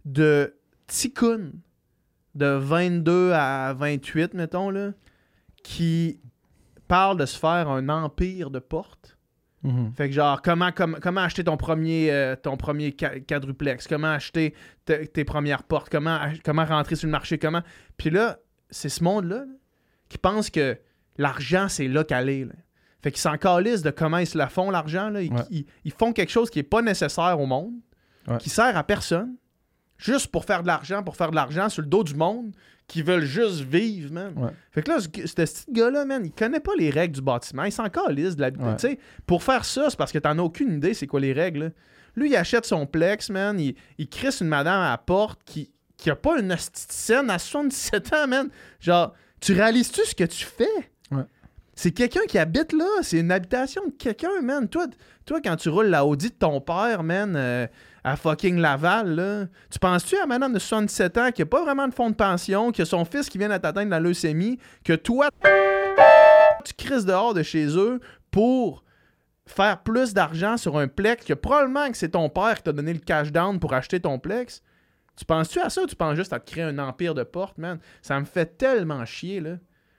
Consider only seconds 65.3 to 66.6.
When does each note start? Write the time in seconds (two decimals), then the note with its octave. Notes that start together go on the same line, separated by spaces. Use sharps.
65.44 G4 D5 G6 C7
65.98 C#5 D#5 E5 G5 A5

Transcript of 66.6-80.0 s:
tu crises dehors de chez eux pour faire plus d'argent sur un plex, que probablement que c'est ton père qui t'a donné le cash down pour acheter ton plex? Tu penses-tu à ça ou tu penses juste à te créer un empire de portes, man? Ça me fait tellement chier, là.